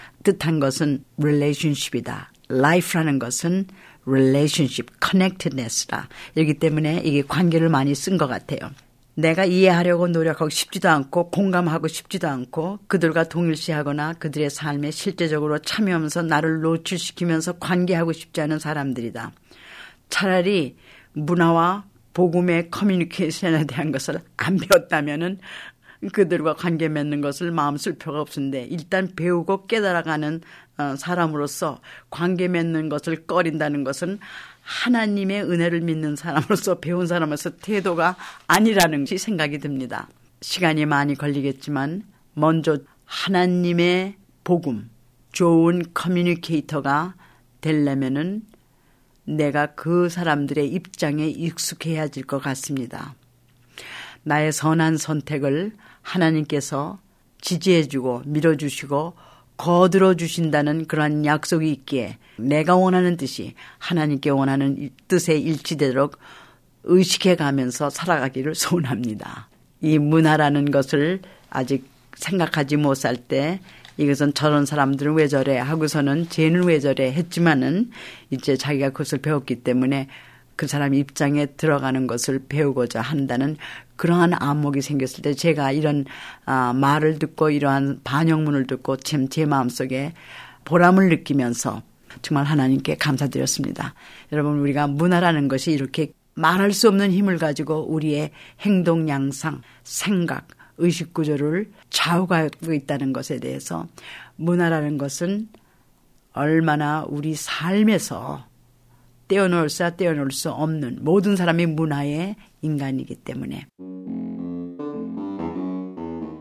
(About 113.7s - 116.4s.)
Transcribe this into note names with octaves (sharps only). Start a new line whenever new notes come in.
F#2
F1
F2
D3
F1
G2
E2
F#2
E2
D#2